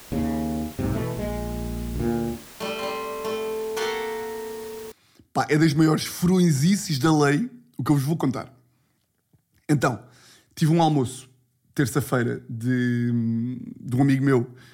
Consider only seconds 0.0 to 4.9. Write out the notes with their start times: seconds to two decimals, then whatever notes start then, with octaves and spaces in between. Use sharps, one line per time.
0.12 D#2 C#3
0.79 B1 G#2 C3
0.95 B2 E3 A3
1.17 A#1 G#3
1.96 D2 A#2
2.60 G3 A3
2.79 G3 C4
3.25 A3
3.76 A#3 F#4 G4 A4 F5 F#5